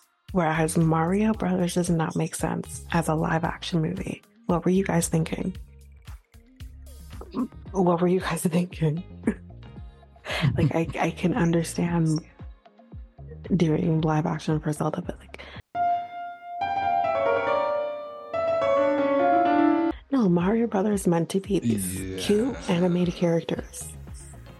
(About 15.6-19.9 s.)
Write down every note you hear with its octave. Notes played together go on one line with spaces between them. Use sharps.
F5
G5
G5
F5
E5
C#5
A#4
C#5
D5
E5
E5
C#5
D4
C#4
F4
E4
D4
E4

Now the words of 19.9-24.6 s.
no, Mario Brothers meant to be these Yeah. cute animated characters.